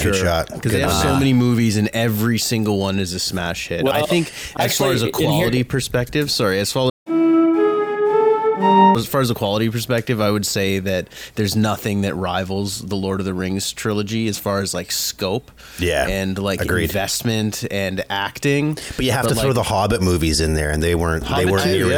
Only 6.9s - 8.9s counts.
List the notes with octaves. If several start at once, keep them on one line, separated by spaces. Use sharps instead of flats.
E4
G#4
A4
G3 A#5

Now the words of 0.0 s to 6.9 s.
sure. shot. Because they have on so many movies and every single one is a smash hit. Well, I think as far as a actually, in here- quality perspective, sorry, as far